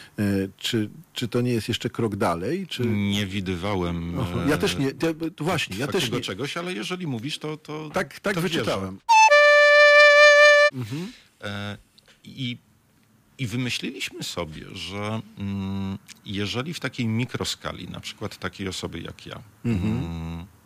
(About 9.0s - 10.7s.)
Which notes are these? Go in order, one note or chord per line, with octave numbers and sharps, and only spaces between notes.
A#5
A5
D5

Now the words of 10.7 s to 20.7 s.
Mhm. E, I i wymyśliliśmy sobie, że mm, jeżeli w takiej mikroskali, na przykład takiej osoby jak ja mhm.